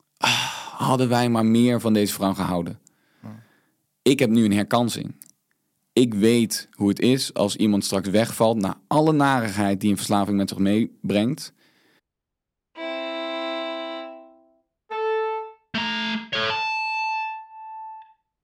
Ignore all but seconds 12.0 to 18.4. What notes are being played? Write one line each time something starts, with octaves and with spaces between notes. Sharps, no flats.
C4 E4
A4
A3 A#5
A4 C#5
A5